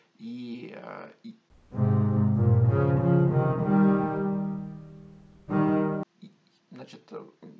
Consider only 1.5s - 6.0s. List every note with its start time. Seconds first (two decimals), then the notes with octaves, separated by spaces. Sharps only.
1.73 G#2 C3
2.35 G2 A#2
2.67 C#3 F3
2.99 C#3 F3
3.30 C3 D#3
3.62 D#3 G3
5.50 D#3 G3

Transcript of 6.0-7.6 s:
и значит,